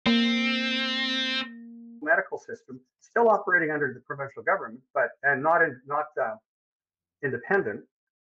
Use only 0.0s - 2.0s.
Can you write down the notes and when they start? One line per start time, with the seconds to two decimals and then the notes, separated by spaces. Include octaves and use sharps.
0.06 A#3 C4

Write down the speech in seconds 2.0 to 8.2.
medical system, still operating under the provincial government, but and not in not uh, independent,